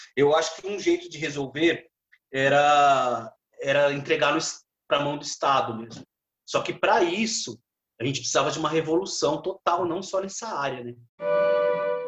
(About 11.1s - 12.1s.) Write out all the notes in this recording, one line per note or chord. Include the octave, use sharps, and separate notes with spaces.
B4 D5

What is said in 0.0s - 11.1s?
Eu acho que um jeito de resolver era, era entregar para a mão do Estado mesmo. Só que para isso, A gente precisava de uma revolução total, não só nessa área, né?